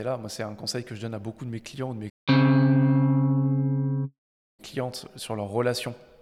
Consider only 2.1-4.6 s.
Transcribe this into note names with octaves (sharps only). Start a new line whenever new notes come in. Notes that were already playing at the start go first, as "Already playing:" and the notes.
C#3 C4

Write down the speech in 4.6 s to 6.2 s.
clientes sur leur relation